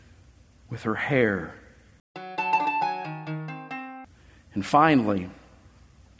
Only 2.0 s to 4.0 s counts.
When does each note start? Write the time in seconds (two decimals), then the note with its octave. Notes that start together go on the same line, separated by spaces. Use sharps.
2.16 F#3
2.38 F#3 A5
2.53 A5
2.60 D4
2.67 A5
2.81 F#3 G#5
3.05 D#3
3.27 D#3
3.48 C4
3.71 C4